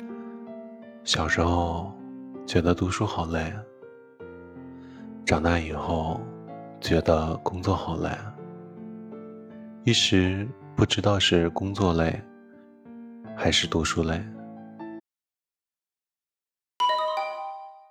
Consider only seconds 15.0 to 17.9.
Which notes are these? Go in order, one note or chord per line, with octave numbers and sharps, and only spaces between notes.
B5
D#5
D#6
C6
G5